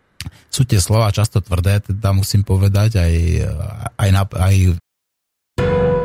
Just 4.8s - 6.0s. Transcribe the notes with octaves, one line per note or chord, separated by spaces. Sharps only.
F#1 E2 B4